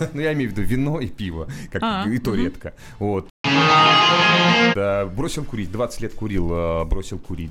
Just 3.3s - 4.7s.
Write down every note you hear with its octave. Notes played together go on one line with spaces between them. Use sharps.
C#3
D#3
D#4
G#4
F4
G#4
F4
F3
G#3
F3
A#3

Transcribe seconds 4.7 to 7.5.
а, Бросил курить. 20 лет курил, а, бросил курить.